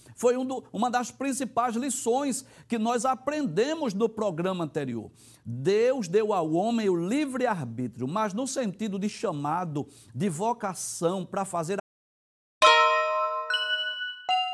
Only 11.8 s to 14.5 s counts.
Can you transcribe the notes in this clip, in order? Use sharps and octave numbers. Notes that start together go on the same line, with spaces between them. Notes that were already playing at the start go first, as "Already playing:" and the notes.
A#4 D#5 C6 E6
F#6 F#7
F#5 F7